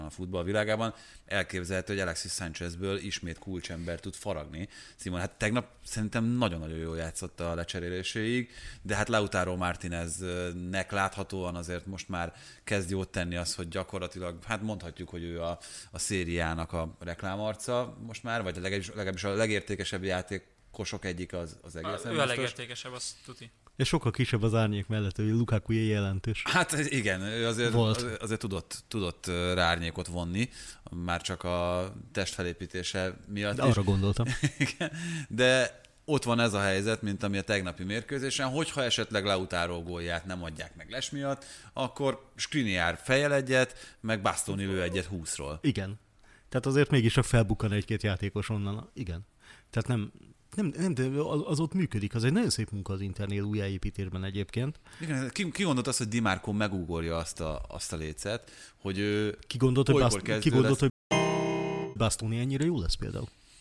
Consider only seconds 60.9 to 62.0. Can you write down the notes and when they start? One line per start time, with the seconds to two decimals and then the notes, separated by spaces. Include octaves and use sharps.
61.11 C2 E3 D#4 C6